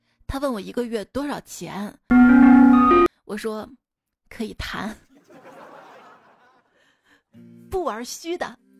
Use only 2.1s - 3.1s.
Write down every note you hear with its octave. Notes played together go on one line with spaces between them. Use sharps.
B3
C#4
B3
D#6
F4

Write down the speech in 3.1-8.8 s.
我说可以谈，不玩虚的。